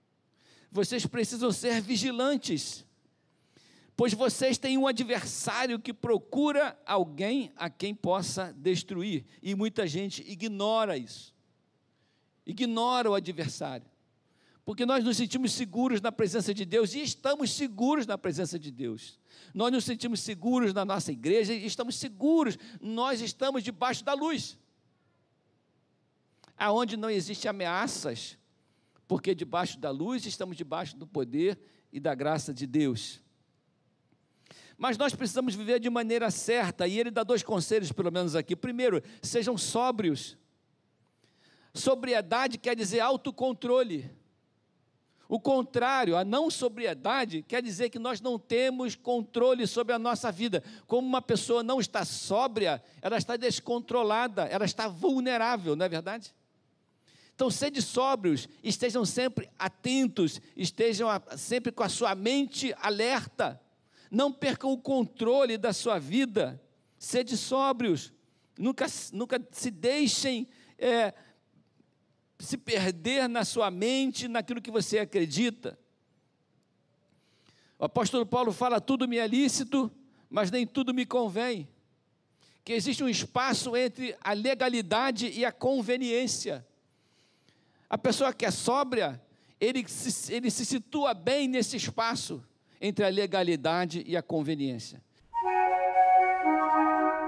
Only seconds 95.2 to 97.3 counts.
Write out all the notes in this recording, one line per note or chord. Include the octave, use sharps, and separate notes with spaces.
A#5
F#4 G#5
C#5 F#5
C#5 F#5
F#4
D#4
C#6
D#4 A#5
G#5
F#5
F#4 D#5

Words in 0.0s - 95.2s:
vocês precisam ser vigilantes, pois vocês têm um adversário que procura alguém a quem possa destruir, e muita gente ignora isso ignora o adversário. Porque nós nos sentimos seguros na presença de Deus e estamos seguros na presença de Deus. Nós nos sentimos seguros na nossa igreja e estamos seguros, nós estamos debaixo da luz. Aonde não existem ameaças, porque debaixo da luz estamos debaixo do poder e da graça de Deus. Mas nós precisamos viver de maneira certa, e ele dá dois conselhos, pelo menos aqui. Primeiro, sejam sóbrios. Sobriedade quer dizer autocontrole. O contrário, a não sobriedade quer dizer que nós não temos controle sobre a nossa vida. Como uma pessoa não está sóbria, ela está descontrolada, ela está vulnerável, não é verdade? Então, sede sóbrios, estejam sempre atentos, estejam sempre com a sua mente alerta. Não percam o controle da sua vida. Sede sóbrios. Nunca, nunca se deixem é, se perder na sua mente, naquilo que você acredita. O apóstolo Paulo fala: tudo me é lícito, mas nem tudo me convém. Que existe um espaço entre a legalidade e a conveniência. A pessoa que é sóbria, ele se, ele se situa bem nesse espaço entre a legalidade e a conveniência.